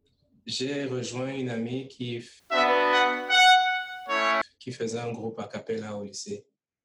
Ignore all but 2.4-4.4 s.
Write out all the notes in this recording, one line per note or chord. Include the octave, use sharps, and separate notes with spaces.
B3 D4 F#4 E5
F#5
F#5
A3 C#4 E4 C#5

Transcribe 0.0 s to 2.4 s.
j'ai rejoint une amie qui,